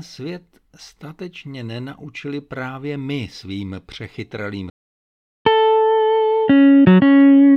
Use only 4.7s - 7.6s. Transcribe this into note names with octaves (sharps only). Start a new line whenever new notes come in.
A4
C#4
F#3
C#4